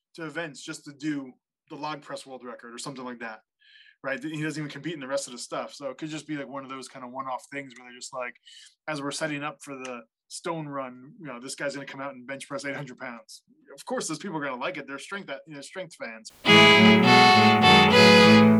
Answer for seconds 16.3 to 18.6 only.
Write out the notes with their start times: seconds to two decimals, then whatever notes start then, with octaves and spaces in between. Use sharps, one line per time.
16.46 A2 E3 G#3 E4 G#4
16.75 A2 F#3 A3
17.04 B2 G#3 F#4 A4
17.34 A2 G#3
17.62 F#2 D#3 G#3 F#4 A4
17.92 A2 F#3 A3 G#4 B4
18.21 A2 E3 A3